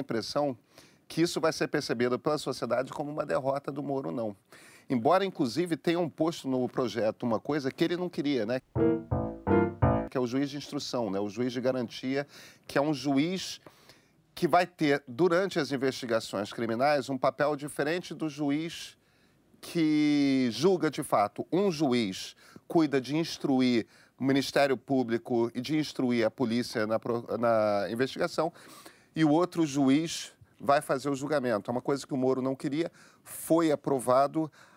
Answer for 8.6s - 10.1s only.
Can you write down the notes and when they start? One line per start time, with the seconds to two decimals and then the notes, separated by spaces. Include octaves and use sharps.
8.76 A2 E3 A#3
9.11 A1
9.47 G2 E3 A#3 F4
9.82 A1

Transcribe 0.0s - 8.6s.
impressão que isso vai ser percebido pela sociedade como uma derrota do Moro, não. Embora, inclusive, tenham posto no projeto uma coisa que ele não queria, né?